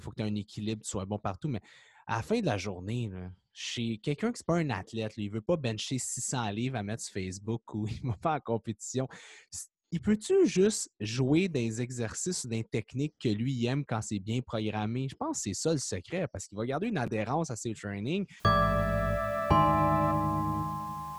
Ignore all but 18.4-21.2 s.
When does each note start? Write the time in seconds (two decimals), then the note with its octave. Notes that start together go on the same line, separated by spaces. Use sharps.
18.45 A1 G#2 D5 E5 D6 G#6
19.50 D2 G#2 D#3 G#5 C6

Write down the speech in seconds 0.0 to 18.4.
faut que tu aies un équilibre, tu sois bon partout. Mais à la fin de la journée, là, chez quelqu'un qui n'est pas un athlète, il ne veut pas bencher 600 livres à mettre sur Facebook ou il va pas en compétition il peut-tu juste jouer des exercices ou des techniques que lui aime quand c'est bien programmé? Je pense que c'est ça le secret, parce qu'il va garder une adhérence à ses trainings.